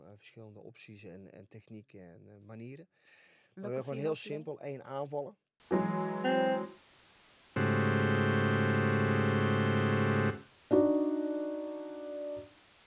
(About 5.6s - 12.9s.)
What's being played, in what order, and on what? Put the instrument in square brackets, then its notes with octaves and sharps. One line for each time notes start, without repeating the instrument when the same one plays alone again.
[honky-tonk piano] E3 F#3 G#3
[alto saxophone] C4
[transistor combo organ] G#2 C#3 A3 F#4 G4 C5
[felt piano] D4 D#4 F#4 D5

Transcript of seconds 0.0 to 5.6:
eh, verschillende opties en, en technieken en eh, manieren. Maar we hebben gewoon heel simpel één aanvallen.